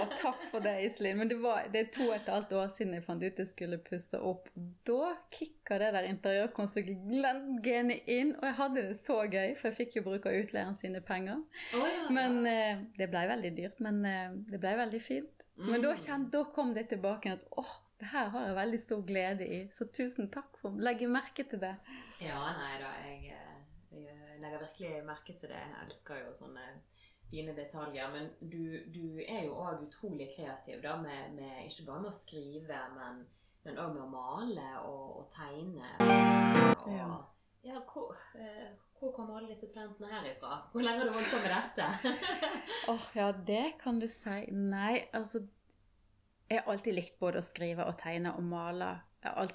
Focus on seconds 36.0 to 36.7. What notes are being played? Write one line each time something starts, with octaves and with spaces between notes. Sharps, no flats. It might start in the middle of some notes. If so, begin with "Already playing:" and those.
Already playing: A#2 G3 A#3 G#5
G5
C3 E3 G3 A#3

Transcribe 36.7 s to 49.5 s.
Og, ja. ja hvor, eh, hvor, kommer alle disse talentene her ifra? Hvor lenge har du holdt på med dette? Åh, oh, ja, det kan du si. Nei, altså Jeg har alltid likt både å skrive og tegne og male. Alt